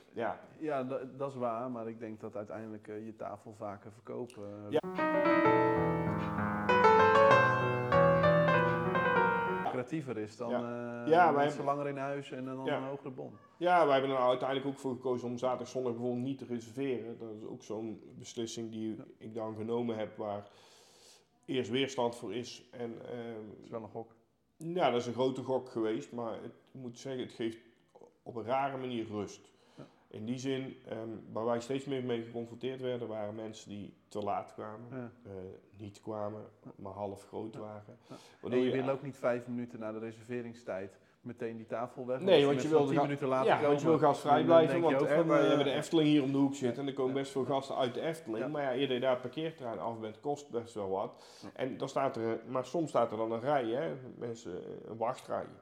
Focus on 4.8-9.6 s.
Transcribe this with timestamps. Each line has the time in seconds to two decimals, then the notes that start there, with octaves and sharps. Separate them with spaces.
4.83 F#3
4.98 D#4
5.14 F#3 D4
5.25 E4
5.30 D#4
5.45 B2 A4
5.76 E2
6.07 G#2
6.38 G#2
6.69 F#3 B4
6.84 A4
6.99 G#2 C5
7.15 C#5
7.30 B2 C5
7.61 B2
7.92 E2 C#5
8.23 E2 D5
8.48 C5
8.54 A#2 B4
8.85 F#3
8.95 C5
9.05 B4
9.16 F#3 A#4
9.47 F#3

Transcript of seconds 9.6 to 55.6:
lucratiever is dan Ja. eh, Ja, mensen langer in huis en dan een hogere bon. ja, wij hebben er uiteindelijk ook voor gekozen om zaterdag zondag bijvoorbeeld niet te reserveren. Dat is ook zo'n beslissing die ik dan genomen heb waar eerst weerstand voor is. En ehm, is wel een gok. Ja, dat is een grote gok geweest, maar het, ik moet zeggen, het geeft op een rare manier rust. Ja. In die zin, ehm, waar wij steeds meer mee geconfronteerd werden, waren mensen die te laat kwamen, Ja. eh, niet kwamen, maar half groot waren. Ja. En je wil ook niet vijf minuten na de reserveringstijd meteen die tafel weg. Nee, want je mensen wil tien minuten later ja, komen. want je wil gastvrij dan blijven, je want van, wij eh, hebben de Efteling hier om de hoek zitten en er komen best veel gasten uit de Efteling. Ja. Maar ja, eer je daar parkeerterrein af bent, kost best wel wat. En dan staat er, maar soms staat er dan een rij, hè, mensen, een wachtrij.